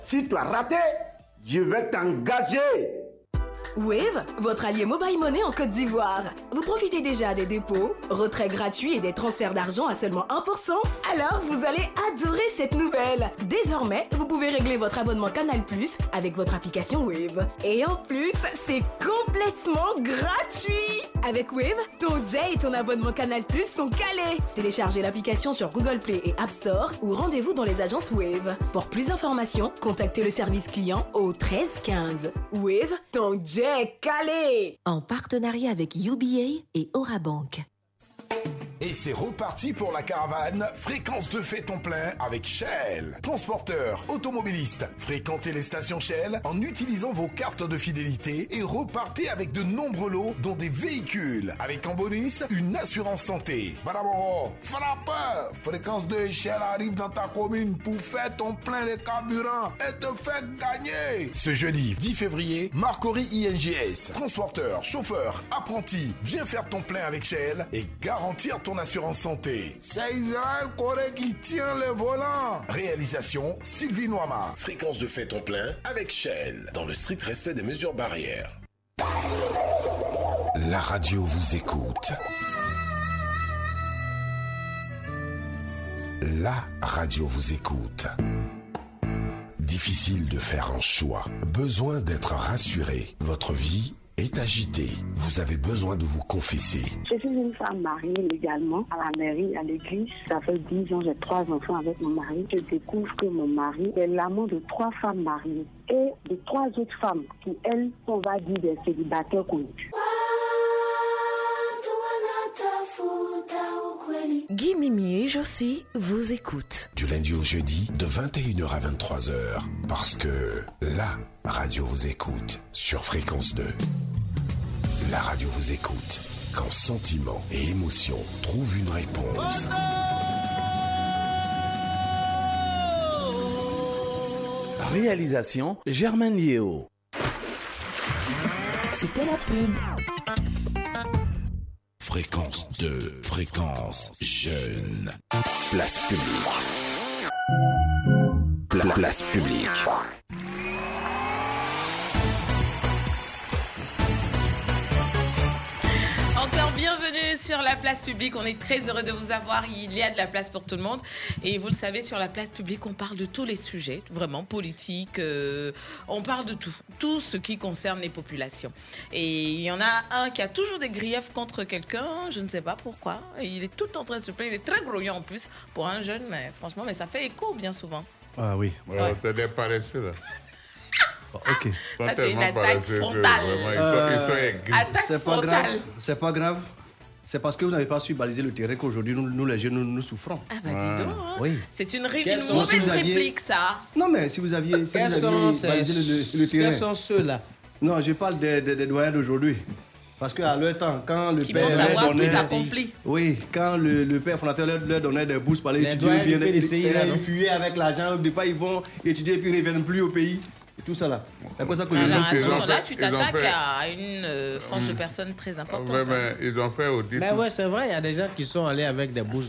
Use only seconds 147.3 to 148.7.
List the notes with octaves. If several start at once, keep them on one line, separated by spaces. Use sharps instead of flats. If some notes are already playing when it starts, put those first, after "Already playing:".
Already playing: F#5
C3 E3
D#2
C#3 F3 G#3 C4
D#2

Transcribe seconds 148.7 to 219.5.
Pla- place publique. Encore bienvenue sur la place publique. On est très heureux de vous avoir. Il y a de la place pour tout le monde. Et vous le savez, sur la place publique, on parle de tous les sujets, vraiment politiques. euh, on parle de tout, tout ce qui concerne les populations. Et il y en a un qui a toujours des griefs contre quelqu'un. Je ne sais pas pourquoi. Il est tout en train de se plaindre. Il est très grouillant en plus pour un jeune, mais franchement, mais ça fait écho bien souvent. Ah oui. Ouais, Ouais. C'est des paresseux, là. Ok. Ils sont Ça, c'est une attaque frontale. Attaque C'est pas frontale. grave. C'est pas grave. C'est parce que vous n'avez pas su baliser le terrain qu'aujourd'hui, nous, nous, les jeunes, nous, nous souffrons. Ah bah dis donc. hein. Oui. C'est une, ré- mauvaise si vous aviez- réplique, ça. Non, mais si vous aviez, si Quels vous sont aviez ces- balisé le, le terrain. quels sont ceux-là? Non, je parle des, des, des doyens d'aujourd'hui. Parce qu'à leur temps, quand le Qui père vont leur savoir donnait... tout accompli. Oui, quand le, le père fondateur leur, leur donnait des bourses pour aller Les étudier bien, ils fuyaient avec l'argent. Des fois, ils vont étudier et puis ils ne reviennent plus au pays. Et tout ça là. C'est pour ça que Alors je attention, là, tu t'attaques fait- à une euh, frange de personnes très importante. Ouais, mais ils ont fait audit. Mais ouais, c'est vrai, il y a des gens qui sont allés avec des bourses